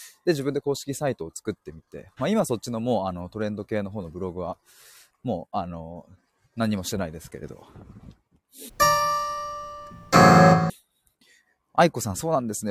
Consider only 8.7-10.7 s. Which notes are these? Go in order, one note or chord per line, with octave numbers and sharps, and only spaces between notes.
D5 A#5
A1 F#2 C#3 C4